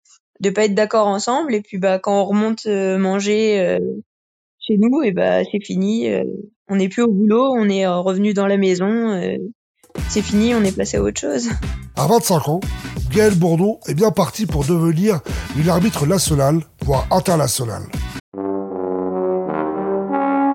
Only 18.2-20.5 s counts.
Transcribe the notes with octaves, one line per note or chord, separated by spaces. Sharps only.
G2
F#2
F#3
D#2
G3
C#4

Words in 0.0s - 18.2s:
de pas être d'accord ensemble, et puis bah quand on remonte euh, manger chez nous, et bah c'est fini. on n'est plus au boulot, on est revenu dans la maison. c'est fini, on est passé à autre chose. À 25 ans, Gaël Bourdon est bien parti pour devenir une arbitre nationale, voire internationale.